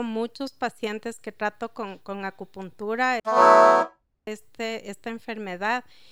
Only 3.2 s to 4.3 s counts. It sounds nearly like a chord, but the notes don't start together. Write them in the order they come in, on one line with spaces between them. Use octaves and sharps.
A3 B3 F#3 E4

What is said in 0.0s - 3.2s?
muchos pacientes que trato con, con acupuntura